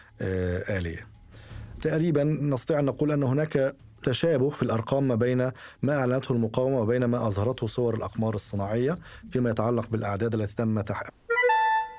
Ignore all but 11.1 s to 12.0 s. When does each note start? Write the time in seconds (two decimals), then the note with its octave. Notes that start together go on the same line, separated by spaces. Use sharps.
11.30 A#4
11.36 B5
11.42 B4
11.49 A5